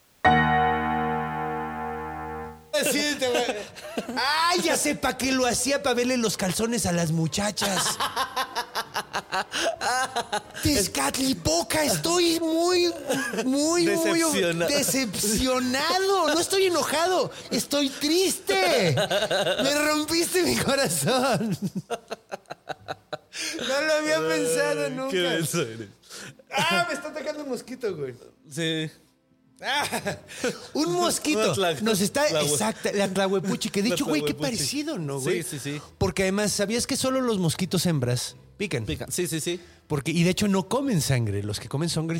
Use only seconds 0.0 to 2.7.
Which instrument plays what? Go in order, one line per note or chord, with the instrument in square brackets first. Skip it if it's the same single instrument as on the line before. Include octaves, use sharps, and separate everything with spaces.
[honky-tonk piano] D#2 F#5 A#6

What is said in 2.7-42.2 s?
así. te va- Ay, ya sé para qué lo hacía, para verle los calzones a las muchachas. Tezcatlipoca, estoy muy, muy, muy Decepciona- decepcionado. No estoy enojado, estoy triste. Me rompiste mi corazón. No lo había pensado nunca. Qué denso eres. Ah, me está atacando un mosquito, güey. Sí. Ah, un mosquito. Nos está. tlaue- Exacta, la tlahuepuchi. Que de La hecho, güey, qué parecido, ¿no, Sí, güey? sí, sí. Porque además, ¿sabías que solo los mosquitos hembras pican? Pica. Sí, sí, sí. Porque, y de hecho no comen sangre. Los que comen sangre